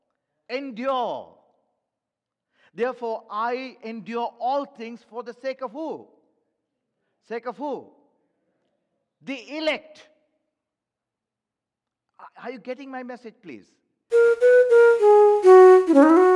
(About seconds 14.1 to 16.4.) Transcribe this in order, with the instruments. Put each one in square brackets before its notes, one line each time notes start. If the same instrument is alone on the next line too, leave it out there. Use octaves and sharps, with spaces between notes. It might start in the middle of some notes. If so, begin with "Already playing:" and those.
[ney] A#4
B4
A#4
G#4
F#4
E4
C#4
D#4
E4
F#4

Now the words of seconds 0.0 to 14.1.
Endure. Therefore, I endure all things for the sake of who? Sake of who? The elect. Are you getting my message, please?